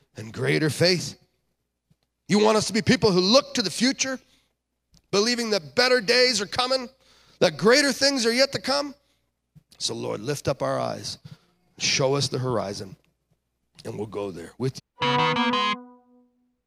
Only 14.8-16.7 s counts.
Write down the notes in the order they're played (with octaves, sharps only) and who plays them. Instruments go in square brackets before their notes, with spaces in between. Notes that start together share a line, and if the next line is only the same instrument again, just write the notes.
[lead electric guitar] C#3 [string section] B3 B4
[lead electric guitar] D#3
A#3
G#3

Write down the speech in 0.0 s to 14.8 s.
and greater faith. You want us to be people who look to the future, believing that better days are coming, that greater things are yet to come. So, Lord, lift up our eyes, show us the horizon, and we'll go there with